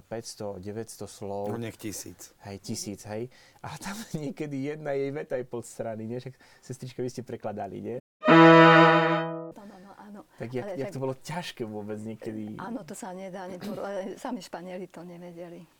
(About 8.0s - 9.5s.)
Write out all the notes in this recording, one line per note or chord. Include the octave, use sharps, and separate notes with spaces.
E3 D#5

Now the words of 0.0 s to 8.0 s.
500, 900 slov. No nech tisíc. Hej, tisíc, hej. A tam niekedy jedna jej veta je pol strany, nie? Však sestrička, vy ste prekladali, nie?